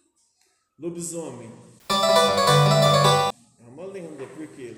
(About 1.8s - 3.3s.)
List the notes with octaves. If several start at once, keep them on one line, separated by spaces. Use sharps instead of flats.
G3 D5
E5
G3
B4 D5
G2
C#5
D3 B4 D5
G3 E5
G2 D5
C#5
G3 G4 B4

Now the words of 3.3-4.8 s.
é uma lenda. Por quê?